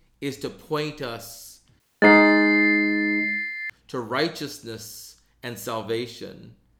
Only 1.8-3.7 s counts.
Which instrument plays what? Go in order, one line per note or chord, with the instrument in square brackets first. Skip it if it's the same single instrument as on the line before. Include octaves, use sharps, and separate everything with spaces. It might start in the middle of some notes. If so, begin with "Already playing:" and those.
[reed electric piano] G#3 D#4 [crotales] A6 C7